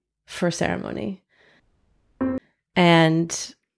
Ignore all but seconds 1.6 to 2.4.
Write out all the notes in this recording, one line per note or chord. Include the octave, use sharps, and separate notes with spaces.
C4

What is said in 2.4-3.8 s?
And